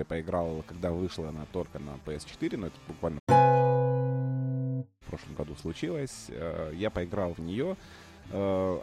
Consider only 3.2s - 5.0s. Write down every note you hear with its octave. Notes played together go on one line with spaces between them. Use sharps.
C3 B4 G#5